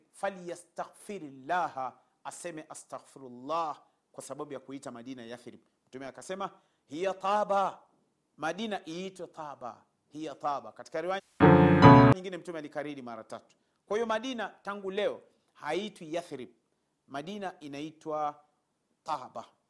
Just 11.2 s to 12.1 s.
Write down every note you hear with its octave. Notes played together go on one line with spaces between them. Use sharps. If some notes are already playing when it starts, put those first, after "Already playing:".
F#2 D3 F3
C#2 B2 A3 C#4 B5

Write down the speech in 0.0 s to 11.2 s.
falyastaghfiri llaha aseme astaghfirullah kwa sababu ya kuita madina yathrib. Mtume akasema hiya taba. Madina iitwe taba. Hiya taba. Katika riwaya